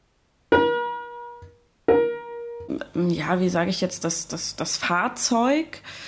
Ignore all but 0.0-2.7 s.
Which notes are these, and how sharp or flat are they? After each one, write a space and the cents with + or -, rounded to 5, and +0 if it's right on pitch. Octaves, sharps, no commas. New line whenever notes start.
A#4 +45
A#4 +20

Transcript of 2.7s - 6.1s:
ja, wie sage ich jetzt, das, das, das Fahrzeug.